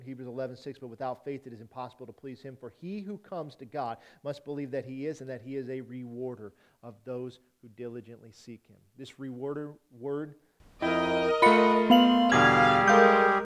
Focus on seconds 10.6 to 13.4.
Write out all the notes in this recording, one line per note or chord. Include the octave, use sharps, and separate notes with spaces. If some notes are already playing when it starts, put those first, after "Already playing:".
F2 E4 A#4 D#5 G5
A3 F4 F#5 B5 C#7
B3 F5 C6 F#7
E2 B2 D3 G3 G4 G#4 F5 G#6
G#3 A4 A#4 F5 D6 G6